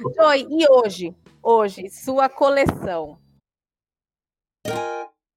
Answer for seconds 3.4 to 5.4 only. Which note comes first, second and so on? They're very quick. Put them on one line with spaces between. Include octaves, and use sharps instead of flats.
D#5 A#4 G5 F4 G#5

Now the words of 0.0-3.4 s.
Joy, e hoje? Hoje, sua coleção.